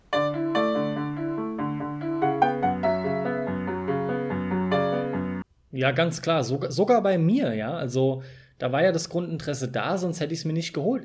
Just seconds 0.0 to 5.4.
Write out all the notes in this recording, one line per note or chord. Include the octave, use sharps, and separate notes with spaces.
D3 D5
E4
A3 D5
D3
D3
E4
A3
D3
D3
E4
C#3 F#5
B3 G5
F#2 F#5
F#3 E5
C#3
B3
F#2
F#3
C#3
B3
F#2
F#3
C#3 D5
B3
F#2